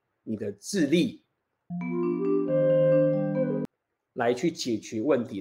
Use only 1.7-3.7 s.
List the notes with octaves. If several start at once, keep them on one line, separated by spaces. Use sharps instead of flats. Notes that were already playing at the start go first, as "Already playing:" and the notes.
Already playing: F3
B3
F4
D4
G4
D4
D#3 C5
D#3
D4
G3
B3 C5
B4
G#4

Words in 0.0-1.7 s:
你的智力